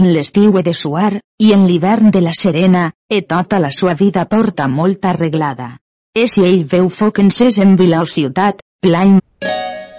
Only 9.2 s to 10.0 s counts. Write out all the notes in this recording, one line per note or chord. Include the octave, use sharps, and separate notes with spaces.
C#5 D#5 F#5